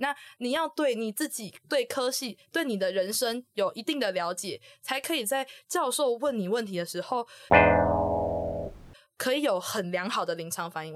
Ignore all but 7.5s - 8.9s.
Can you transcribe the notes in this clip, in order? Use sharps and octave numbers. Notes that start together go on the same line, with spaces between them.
E2 G#2 D4 B4 C5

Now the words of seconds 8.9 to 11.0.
可以有很良好的临场反应。